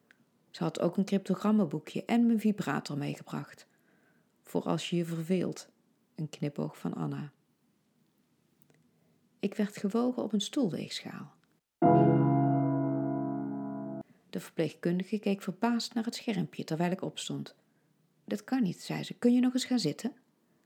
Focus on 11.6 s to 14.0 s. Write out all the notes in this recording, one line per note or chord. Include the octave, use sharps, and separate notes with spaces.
C#2 C#3 E3 F5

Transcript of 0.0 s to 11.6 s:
Ze had ook een cryptogrammenboekje en mijn vibrator meegebracht. Voor als je je verveelt, een knipoog van Anna. Ik werd gewogen op een stoelweegschaal.